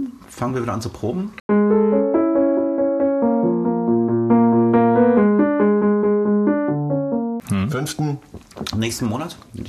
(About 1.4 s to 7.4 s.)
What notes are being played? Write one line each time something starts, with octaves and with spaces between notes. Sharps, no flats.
G#3
A4
C#4
E4
C#4
E4
C#4
C#4
A#3
F3
A#3
A#2
A#2
A#3
A#2
A#3
B3
G#3
D4
G#3
G#3
G#3
G#3
D4
D3
C#4
A#3